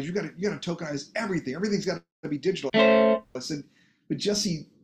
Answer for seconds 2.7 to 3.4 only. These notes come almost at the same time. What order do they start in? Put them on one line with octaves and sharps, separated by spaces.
A3 C#4 C5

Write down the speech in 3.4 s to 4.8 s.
I said, but Jesse,